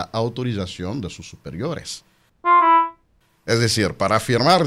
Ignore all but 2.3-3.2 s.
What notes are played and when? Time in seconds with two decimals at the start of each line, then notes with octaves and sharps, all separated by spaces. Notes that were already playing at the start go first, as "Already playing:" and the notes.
2.45 F4
2.61 E4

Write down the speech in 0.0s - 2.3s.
autorización de sus superiores.